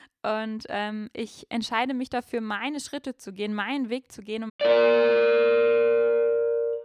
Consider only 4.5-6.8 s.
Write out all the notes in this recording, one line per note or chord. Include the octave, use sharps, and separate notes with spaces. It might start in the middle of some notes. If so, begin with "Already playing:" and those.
A#4 D5